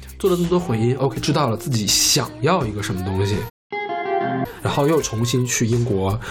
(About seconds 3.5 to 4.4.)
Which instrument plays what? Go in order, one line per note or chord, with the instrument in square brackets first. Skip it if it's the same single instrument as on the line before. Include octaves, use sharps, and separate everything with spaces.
[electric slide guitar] G#4
F4
G4
C3 F3 G#3 F4